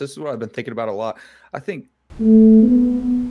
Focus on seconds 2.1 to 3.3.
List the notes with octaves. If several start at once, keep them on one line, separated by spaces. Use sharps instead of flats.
A3
B3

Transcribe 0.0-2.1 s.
This is what I've been thinking about a lot. I think